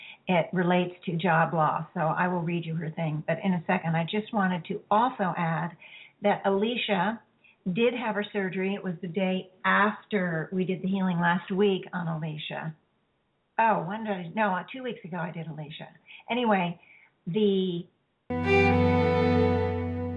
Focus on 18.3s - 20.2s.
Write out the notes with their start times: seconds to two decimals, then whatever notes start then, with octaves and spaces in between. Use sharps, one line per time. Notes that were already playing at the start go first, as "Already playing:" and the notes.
Already playing: F#2 E3 B3
18.45 G4
18.77 A4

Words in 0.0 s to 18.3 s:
It relates to job loss, so I will read you her thing. But in a second, I just wanted to also add that Alicia did have her surgery. It was the day after we did the healing last week on Alicia oh, when did I? No, two weeks ago I did Alicia. Anyway, the